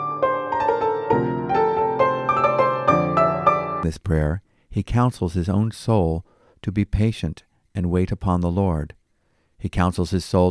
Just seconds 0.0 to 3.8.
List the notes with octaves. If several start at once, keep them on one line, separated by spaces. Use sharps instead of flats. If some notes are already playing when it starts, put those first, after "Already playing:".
Already playing: D3 D6
C5 C6
A#5
A5
A#4 A#5
A4 A5
D2 C3 F3 A#4 A#5
G5
A4 A5
A4 A5
C5 C6
D6
E6
D5 D6
C5 C6
F2 D3 F3 D5 D6
E5 E6
D5 D6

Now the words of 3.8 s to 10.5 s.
this prayer, he counsels his own soul to be patient and wait upon the Lord. He counsels his soul